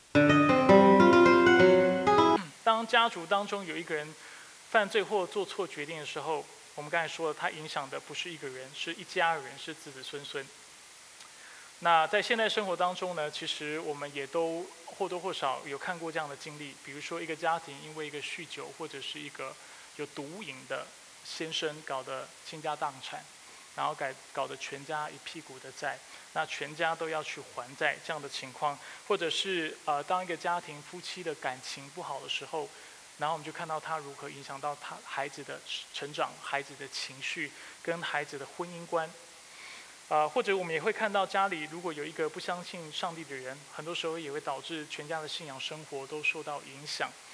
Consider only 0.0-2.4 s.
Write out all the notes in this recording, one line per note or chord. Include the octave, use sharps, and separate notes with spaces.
D3
D#5
C4
G3
F4
F4
C5
F#5
F#3
G#4
E4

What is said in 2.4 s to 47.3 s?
当家族当中有一个人犯罪或做错决定的时候，我们刚才说了，他影响的不是一个人，是一家人，是子子孙孙。那在现代生活当中呢，其实我们也都或多或少有看过这样的经历，比如说一个家庭因为一个酗酒或者是一个有毒瘾的先生搞得倾家荡产，然后改搞得全家一屁股的债，那全家都要去还债这样的情况，或者是呃当一个家庭夫妻的感情不好的时候，然后我们就看到他如何影响到他孩子的成长、孩子的情绪跟孩子的婚姻观。啊，或者我们也会看到家里如果有一个不相信上帝的人，很多时候也会导致全家的信仰生活都受到影响，